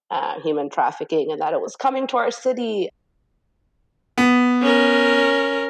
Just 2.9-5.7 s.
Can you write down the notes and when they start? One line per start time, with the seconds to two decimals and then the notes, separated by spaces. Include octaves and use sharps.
4.18 B3
4.62 C#4 A#4